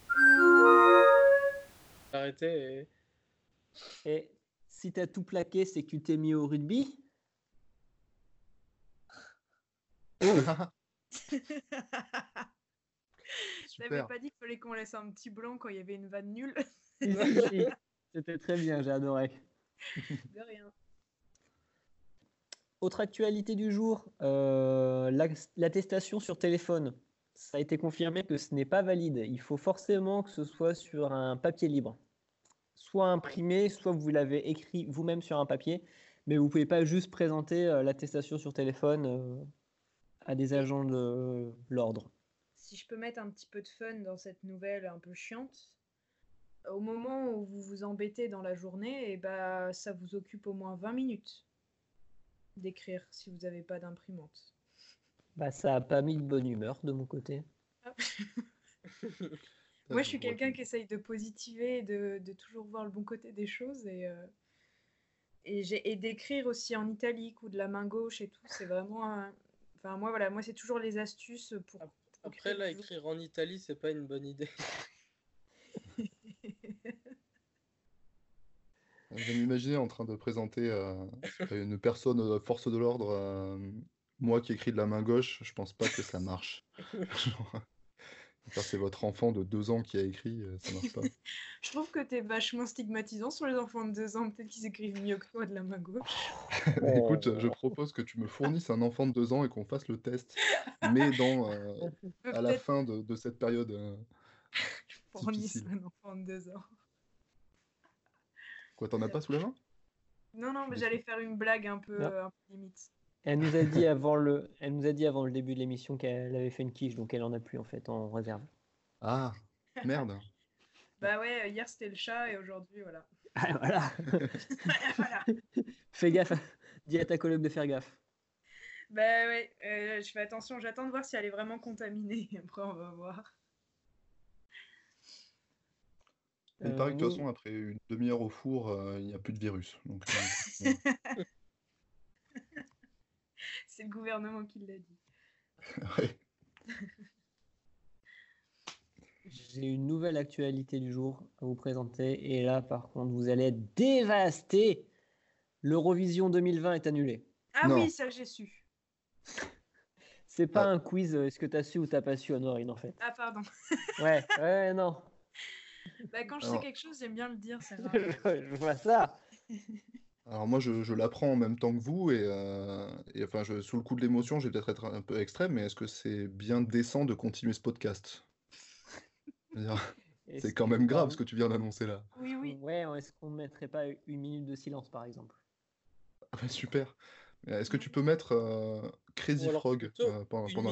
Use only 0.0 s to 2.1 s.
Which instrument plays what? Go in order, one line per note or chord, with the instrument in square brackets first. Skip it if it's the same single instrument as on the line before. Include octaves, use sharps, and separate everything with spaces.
[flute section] F6
C#4 G6
F4 F6
F6
A#4 D#6
C#5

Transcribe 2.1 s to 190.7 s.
arrêté et... Et si t'as tout plaqué, c'est que tu t'es mis au rugby? Super. pas dit qu'il fallait qu'on laisse un petit blanc quand il y avait une vanne nulle. C'était très bien, j'ai adoré. De rien. Autre actualité du jour, euh, l'attestation sur téléphone. Ça a été confirmé que ce n'est pas valide. Il faut forcément que ce soit sur un papier libre. Soit imprimé, soit vous l'avez écrit vous-même sur un papier, mais vous ne pouvez pas juste présenter euh, l'attestation sur téléphone euh, à des agents de l'ordre. Si je peux mettre un petit peu de fun dans cette nouvelle un peu chiante, au moment où vous vous embêtez dans la journée, et bah, ça vous occupe au moins 20 minutes d'écrire si vous n'avez pas d'imprimante. Bah, ça n'a pas mis de bonne humeur de mon côté. Moi, je suis quelqu'un qui essaye de positiver, de, de, toujours voir le bon côté des choses et, euh, et, et d'écrire aussi en italique ou de la main gauche et tout. C'est vraiment. Un... Enfin, moi, voilà, moi, c'est toujours les astuces pour. Après, là, écrire en Italie, c'est pas une bonne idée. Je vais m'imaginer en train de présenter euh, une personne euh, force de l'ordre, euh, moi qui écris de la main gauche, je pense pas que ça marche. c'est votre enfant de deux ans qui a écrit, ça marche pas. je trouve que tu es vachement stigmatisant sur les enfants de deux ans, peut-être qu'ils écrivent mieux que toi de la main gauche. Écoute, je propose que tu me fournisses un enfant de deux ans et qu'on fasse le test, mais dans, à la fin de, de cette période. Fournisse un enfant de deux ans. Quoi, t'en as pas sous la main? Non, non, mais j'allais faire une blague un peu, un peu, limite. Elle nous a dit avant le, elle nous a dit avant le début de l'émission qu'elle avait fait une quiche, donc elle en a plus en fait en réserve. Ah, merde. bah ouais, hier c'était le chat et aujourd'hui voilà. Ah voilà. voilà. Fais gaffe. Dis à ta collègue de faire gaffe. Bah ouais, euh, je fais attention. J'attends de voir si elle est vraiment contaminée. Après on va voir. Il paraît que de toute façon, après une demi-heure au four, euh, il n'y a plus de virus. Donc, euh, C'est le gouvernement qui l'a dit. ouais. J'ai une nouvelle actualité du jour à vous présenter. Et là, par contre, vous allez être dévasté. L'Eurovision 2020 est annulée. Ah Non. oui, ça j'ai su. C'est pas Ah. un quiz, euh, est-ce que t'as su ou t'as pas su, Honorine, en fait? Ah pardon. Ouais, ouais, non. Bah, quand je sais quelque chose, j'aime bien le dire. Ça je vois ça. Alors moi, je, je l'apprends en même temps que vous, et, euh, et enfin, je, sous le coup de l'émotion, je vais peut-être être un peu extrême, mais est-ce que c'est bien décent de continuer ce podcast? C'est quand même grave ce que tu viens d'annoncer là. Oui, oui. Ouais, est-ce qu'on mettrait pas une minute de silence, par exemple? Ah bah, super. Est-ce que tu peux mettre euh, Crazy alors Frog plutôt euh, pendant,